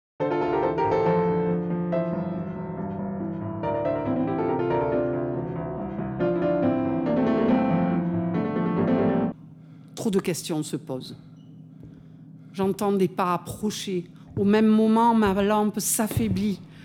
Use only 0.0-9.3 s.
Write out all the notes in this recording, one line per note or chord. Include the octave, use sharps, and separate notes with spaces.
D3 A4 C5
F4 A4
D2 F4 A4
G4 A#4
E3 A4 C5
G4 A#4
A1
A4 C5
F2 A4 C5
D3
F3
F3
E3 C5 E5
G1
E1
E1
G2
G1
E3
A2
D2 A#4 D5
A#4 D5
D3 C5 E5
A#4 D5
A1 C4 E4
C4 E4
A1 E4 G4
F4 A4
C3 G4 A#4
F4 A4
D2 A#4 D5
F4 A4
C3 D4 F4
D2
E1
D2
C2
C2
F3 D4 F4
E4
D3 D4 F4
A2 C4 E4
A1
E1 A#3 D4
A3 C4
E3 A3
G3 A#3
G1 A3 C4
F2
E3
A2
D3 A3
A3
F3 A3
A3
A1 G3 A#3
A3 C4
A1 G3 A#3
A3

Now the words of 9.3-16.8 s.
Trop de questions se posent. J'entends des pas approcher. Au même moment, ma lampe s'affaiblit.